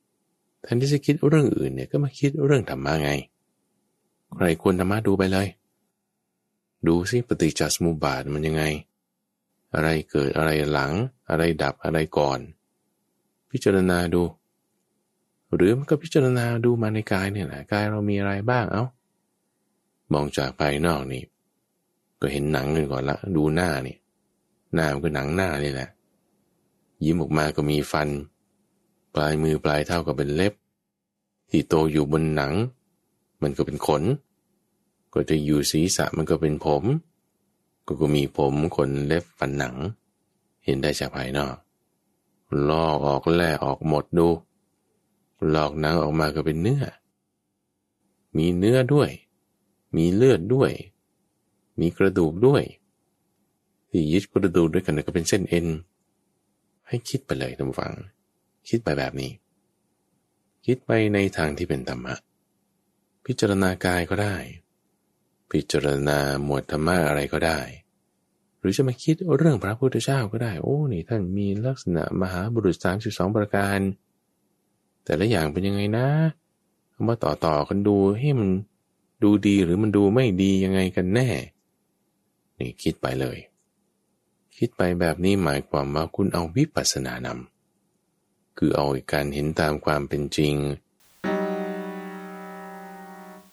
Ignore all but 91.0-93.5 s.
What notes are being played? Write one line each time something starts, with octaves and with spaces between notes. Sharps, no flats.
F#3 G3 D#4